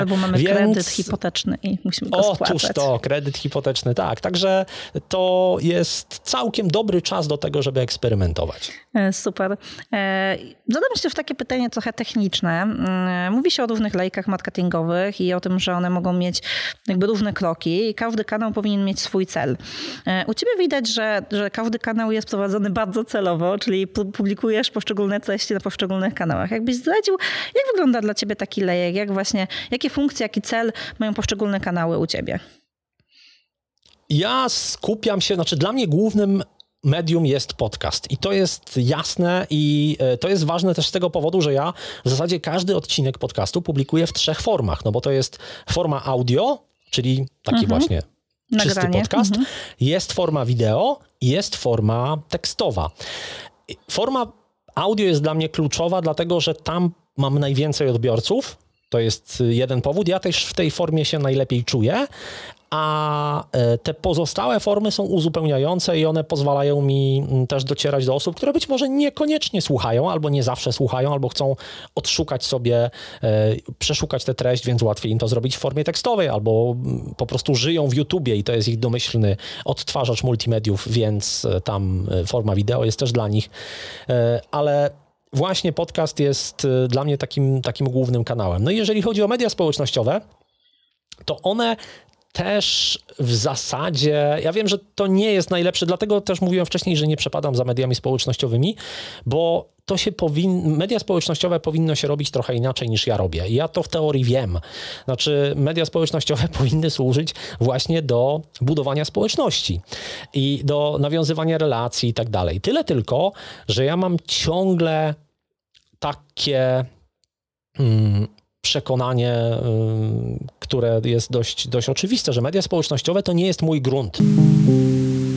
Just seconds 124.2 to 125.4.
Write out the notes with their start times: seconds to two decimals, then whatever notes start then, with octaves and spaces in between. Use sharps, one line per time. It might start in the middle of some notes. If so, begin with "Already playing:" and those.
Already playing: C3 D#3 G#3
124.38 C3 D#3 G#3
124.67 C3 G3 C4 G4